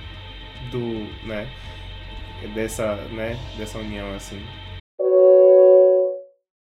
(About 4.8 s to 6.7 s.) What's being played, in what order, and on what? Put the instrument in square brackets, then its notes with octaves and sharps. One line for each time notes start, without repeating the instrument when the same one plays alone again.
[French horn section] F#4 B4 C#5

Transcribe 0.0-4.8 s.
do, né, dessa, né, dessa união assim,